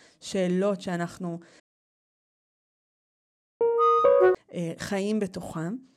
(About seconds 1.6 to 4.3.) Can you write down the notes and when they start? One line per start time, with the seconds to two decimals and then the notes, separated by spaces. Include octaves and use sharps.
3.61 A#4
3.79 D#6
4.04 B4 C#5
4.20 F#4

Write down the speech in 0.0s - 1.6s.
השאלות שאנחנו